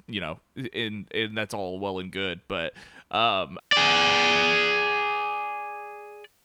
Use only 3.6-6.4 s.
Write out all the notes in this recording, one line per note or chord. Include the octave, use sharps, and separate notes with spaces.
G#4 D5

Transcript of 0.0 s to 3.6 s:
you know, and and that's all well and good. But um,